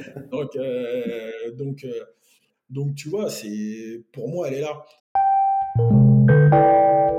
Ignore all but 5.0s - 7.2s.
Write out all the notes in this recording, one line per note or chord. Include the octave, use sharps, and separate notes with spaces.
G5
A#2 A#4
C3 G#3
D3 A4 B4 G6
E4 A4 B4 D5 G5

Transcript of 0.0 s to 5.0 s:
donc, donc, donc, tu vois, c'est pour moi, elle est là.